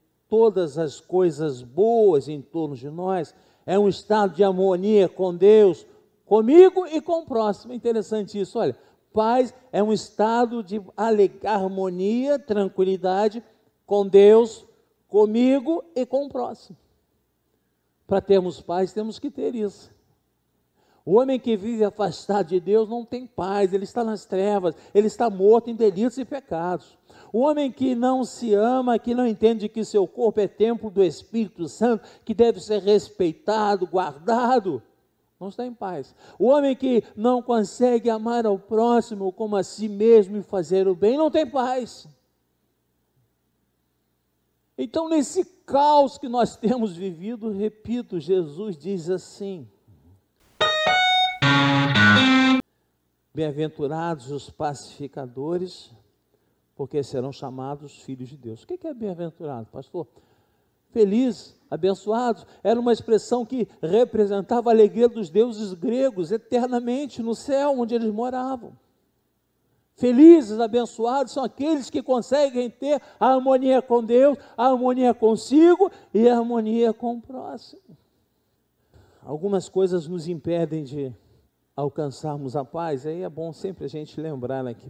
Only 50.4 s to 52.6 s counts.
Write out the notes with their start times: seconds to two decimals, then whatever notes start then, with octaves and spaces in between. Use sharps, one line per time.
50.61 D#5
50.87 F#5
51.43 C#3
51.95 G#2
52.16 C4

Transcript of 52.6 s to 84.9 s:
Bem-aventurados os pacificadores, porque serão chamados filhos de Deus. O que é bem-aventurado, pastor? Feliz, abençoados, era uma expressão que representava a alegria dos deuses gregos eternamente no céu onde eles moravam. Felizes, abençoados são aqueles que conseguem ter a harmonia com Deus, a harmonia consigo e a harmonia com o próximo. Algumas coisas nos impedem de alcançarmos a paz, aí é bom sempre a gente lembrar aqui.